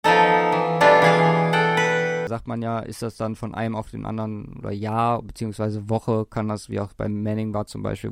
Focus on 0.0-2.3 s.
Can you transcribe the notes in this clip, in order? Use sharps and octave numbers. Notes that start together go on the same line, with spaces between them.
F3 B3 D#4 A4
E3
B2 E3 G3 D4 F4 A4
E3 G#4 F5
A4 F#5 G5
B4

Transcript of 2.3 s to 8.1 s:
sagt man ja, ist das dann von einem auf den anderen, oder Jahr, beziehungsweise Woche kann das, wie auch beim Manning war zum Beispiel,